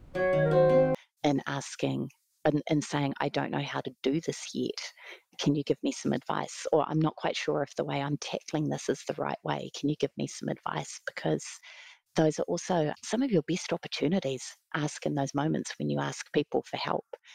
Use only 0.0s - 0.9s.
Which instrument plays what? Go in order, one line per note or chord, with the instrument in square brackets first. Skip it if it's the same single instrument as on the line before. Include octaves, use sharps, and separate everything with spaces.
[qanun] F#3 [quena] C#5
[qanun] D#3
[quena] A#4
[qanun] F#4 [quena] C5
[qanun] C4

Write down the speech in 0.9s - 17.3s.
in asking and, and, saying, I don't know how to do this yet. Can you give me some advice? Or I'm not quite sure if the way I'm tackling this is the right way. Can you give me some advice? Because those are also some of your best opportunities. Ask in those moments when you ask people for help.